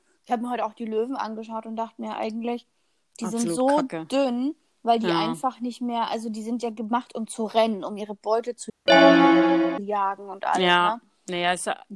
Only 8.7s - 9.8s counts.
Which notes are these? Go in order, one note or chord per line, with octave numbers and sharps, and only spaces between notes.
F3 C#4 E4 C#5 E5 G#5